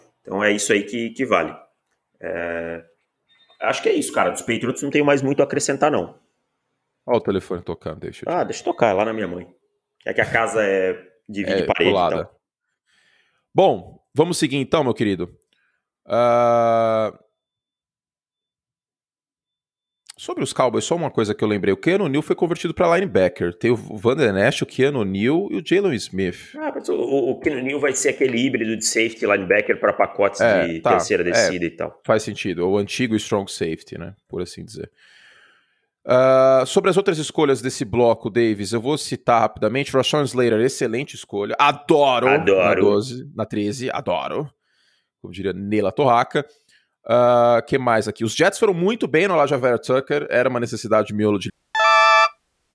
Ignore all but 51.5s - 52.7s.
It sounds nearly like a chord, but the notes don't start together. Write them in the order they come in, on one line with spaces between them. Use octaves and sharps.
A5 E5 D6